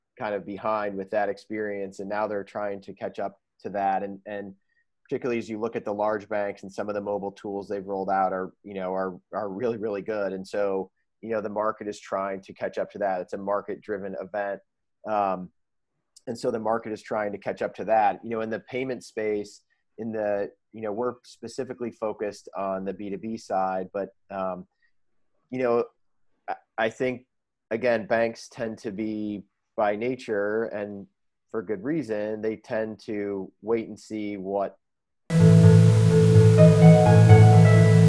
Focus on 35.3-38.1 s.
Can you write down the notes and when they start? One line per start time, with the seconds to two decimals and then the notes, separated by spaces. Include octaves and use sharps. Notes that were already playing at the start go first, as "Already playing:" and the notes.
Already playing: E3 E5
35.39 A2
35.63 A2
35.87 E3
36.11 A2
36.34 A2
36.58 E3 D#5
36.81 E3 F#5
37.05 A2 G#5
37.29 A2 F#5
37.53 E3
37.65 E5
37.76 E3